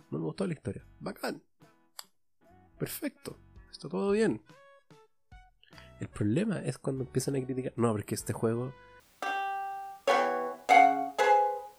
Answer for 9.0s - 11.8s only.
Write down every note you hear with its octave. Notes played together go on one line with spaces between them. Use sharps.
G4
E3 B3 G4 C#5
C#3 F5 F#5
G#4 B4 C5 G#5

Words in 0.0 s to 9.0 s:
No me gustó la historia. Bacán. Perfecto. Está todo bien. El problema es cuando empiezan a criticar, no, porque este juego